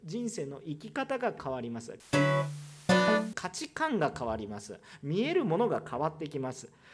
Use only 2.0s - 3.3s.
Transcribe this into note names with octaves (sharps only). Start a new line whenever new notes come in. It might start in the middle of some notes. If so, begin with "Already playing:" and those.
D3 F#3 C#4 E4 B4
E3 F#3 B3 D4
A3